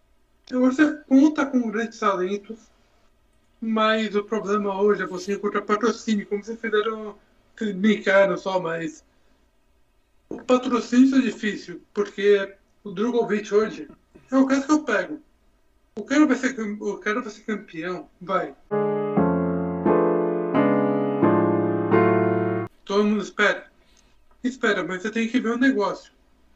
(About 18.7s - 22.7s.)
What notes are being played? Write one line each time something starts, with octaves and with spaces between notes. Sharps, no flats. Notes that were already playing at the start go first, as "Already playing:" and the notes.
Already playing: D3 G#3 D4 G#4
F2 F3 A3 C#4
F3 A3 D4 G#4 B4
C#3 G#3 B3 D4
A2 F3 G#3 D4
A2 F#3 A3 F4